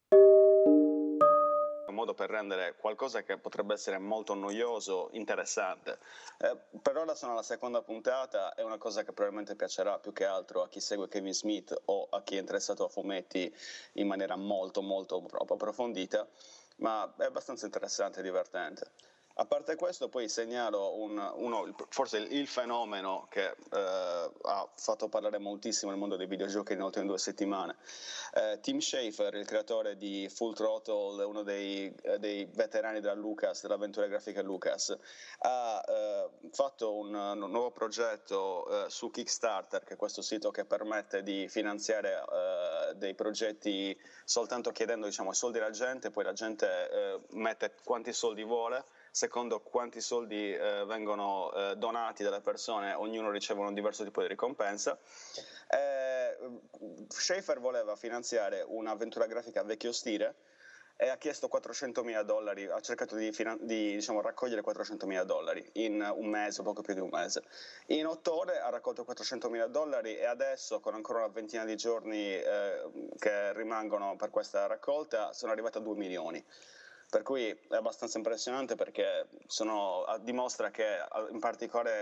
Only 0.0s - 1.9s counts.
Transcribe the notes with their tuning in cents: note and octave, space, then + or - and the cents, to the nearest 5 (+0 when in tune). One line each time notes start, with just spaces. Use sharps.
G4 +0 D#5 +0
D4 +25 A#4 -20
D5 +15 D#6 -5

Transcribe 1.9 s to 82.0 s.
un modo per rendere qualcosa che potrebbe essere molto noioso, interessante. Eh, per ora sono alla seconda puntata, è una cosa che probabilmente piacerà più che altro a chi segue Kevin Smith o a chi è interessato a fumetti in maniera molto molto approfondita ma è abbastanza interessante e divertente. A parte questo, poi segnalo un, uno, forse il, fenomeno che eh, ha fatto parlare moltissimo nel mondo dei videogiochi nelle ultime due settimane. Eh, Tim Schafer, il creatore di Full Throttle, uno dei, eh, dei veterani della Lucas, dell'avventura grafica Lucas, ha eh, fatto un, un, nuovo progetto eh, su Kickstarter, che è questo sito che permette di finanziare eh, dei progetti soltanto chiedendo diciamo, soldi alla gente, poi la gente mette quanti soldi vuole secondo quanti soldi eh, vengono eh, donati dalle persone, ognuno riceve un diverso tipo di ricompensa. Eh, Schaefer voleva finanziare un'avventura grafica vecchio stile e ha chiesto 400.000 dollari, ha cercato di, di diciamo, raccogliere 400.000 dollari in un mese, poco più di un mese. In otto ore ha raccolto 400.000 dollari e adesso, con ancora una ventina di giorni eh, che rimangono per questa raccolta, sono arrivati a 2 milioni. Per cui è abbastanza impressionante perché sono, dimostra che in particolare